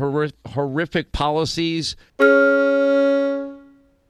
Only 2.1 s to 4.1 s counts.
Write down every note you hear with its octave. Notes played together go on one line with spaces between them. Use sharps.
C#4 G#4 F6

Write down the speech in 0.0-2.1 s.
horrific policies